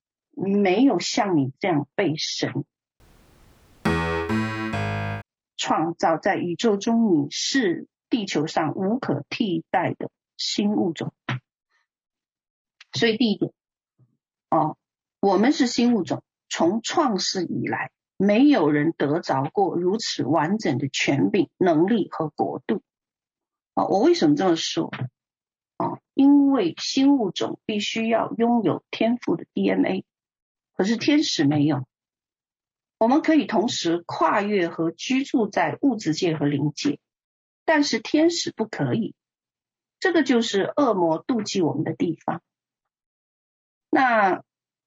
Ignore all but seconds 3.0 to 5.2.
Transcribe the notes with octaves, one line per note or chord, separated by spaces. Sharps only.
E2
A2
G#1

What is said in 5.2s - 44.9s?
创造，在宇宙中你是地球上无可替代的新物种。所以第一点，哦。我们是新物种，从创世以来，没有人得着过如此完整的权柄、能力和国度。啊，我为什么这么说？啊，因为新物种必须要拥有天赋的 DNA，可是天使没有。我们可以同时跨越和居住在物质界和灵界，但是天使不可以。这个就是恶魔妒忌我们的地方。那。